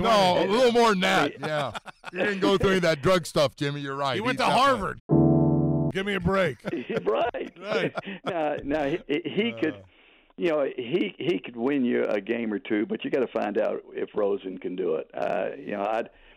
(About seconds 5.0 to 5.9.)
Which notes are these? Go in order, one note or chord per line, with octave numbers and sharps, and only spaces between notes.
E2 D3 A3 E4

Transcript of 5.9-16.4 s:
Give me a break. right. Right. now, now he, he could, you know, he he could win you a game or two, but you got to find out if Rosen can do it. Uh, you know, I'd,